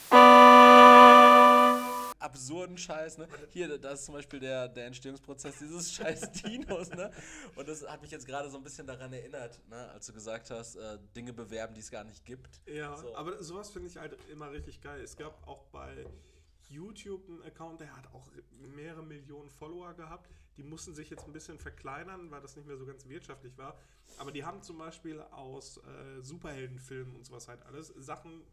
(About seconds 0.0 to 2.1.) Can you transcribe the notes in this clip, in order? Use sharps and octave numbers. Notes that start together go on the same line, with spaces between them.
B3 D5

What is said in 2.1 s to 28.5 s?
absurden Scheiß, ne? Hier, das ist zum Beispiel der, der Entstehungsprozess dieses scheiß Dinos, ne? Und das hat mich jetzt gerade so ein bisschen daran erinnert, ne? Als du gesagt hast, äh, Dinge bewerben, die es gar nicht gibt. Ja, So. aber sowas finde ich halt immer richtig geil. Es gab auch bei YouTube einen Account, der hat auch mehrere Millionen Follower gehabt. Die mussten sich jetzt ein bisschen verkleinern, weil das nicht mehr so ganz wirtschaftlich war. Aber die haben zum Beispiel aus äh, Superheldenfilmen und sowas halt alles Sachen